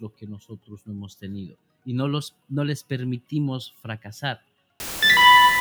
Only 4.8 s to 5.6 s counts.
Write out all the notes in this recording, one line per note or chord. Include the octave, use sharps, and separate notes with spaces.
A6
B6
B5